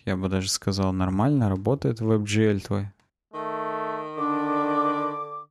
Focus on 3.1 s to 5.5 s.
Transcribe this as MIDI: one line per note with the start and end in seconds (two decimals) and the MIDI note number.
3.34 5.20 51
3.34 4.03 57
4.18 5.41 50
4.18 5.16 62
4.18 5.10 74
4.18 5.41 86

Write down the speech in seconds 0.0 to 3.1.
Я бы даже сказал, нормально работает WebGL твой